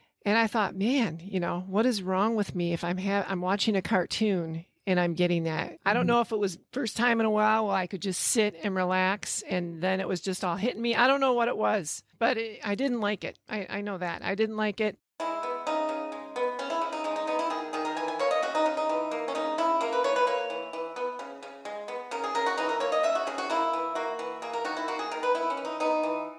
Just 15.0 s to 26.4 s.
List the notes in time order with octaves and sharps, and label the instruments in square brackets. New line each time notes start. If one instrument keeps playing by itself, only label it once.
[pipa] G#3 E4
B3
C#3 D#4
C#3
G#3
B3
C#3 C#4
E4
C#3
D#4
G#3 D#4
D#4
B3 D#4
E4
D#3 G#4
D#3 G#4
A#4
E3 G#5
G#5
A#3 C#5
D#5
C#3 F#4
D#4
C#3
D#4
E3
A#3
C#4
C#3 D#4
C#3 E4
A#3 A#4
B4
E3 C#5
B4
A#3 C#5
E3
E3
B3
C#3
C#3
G#3
B3
C#3 A#4
G#4
C#3 A#4
F#4
E3 D#4
A#4
A#3 C#5
D#5
C#3 E5
F#4
C#3 G#4
F#4
A#3 E4
E3
A#3 F#4
E3
A#3 G#4
A#4
D#3 F#4
E4
A#3 F#4
G#4
D#3 A#4
B4
B3 E4
C#4
E3
D#4
B3 D#4
E3